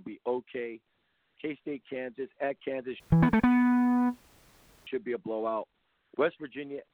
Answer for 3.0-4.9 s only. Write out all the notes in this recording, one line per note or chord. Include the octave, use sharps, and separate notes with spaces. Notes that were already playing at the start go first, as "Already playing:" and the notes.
E3
B3
A3
B3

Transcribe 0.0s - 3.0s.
be okay. K State, Kansas at Kansas